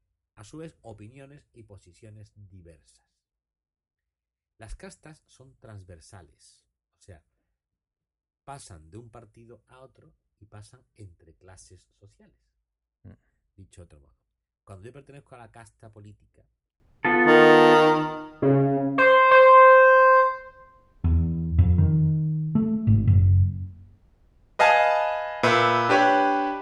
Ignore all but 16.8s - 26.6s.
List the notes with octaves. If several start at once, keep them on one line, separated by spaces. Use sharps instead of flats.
B3 F4 A4
D#3
C#3
C5
C5
E2
F2
D#3
A3
G#1
F#1
B4 D#5 F5 G#5 A5
A#2 B4 E5
D4 G4 B4 C#5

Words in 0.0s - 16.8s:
a su vez, opiniones y posiciones diversas. Las castas son transversales, o sea, pasan de un partido a otro y pasan entre clases sociales. Mm. Dicho de otro modo, cuando yo pertenezco a la casta política,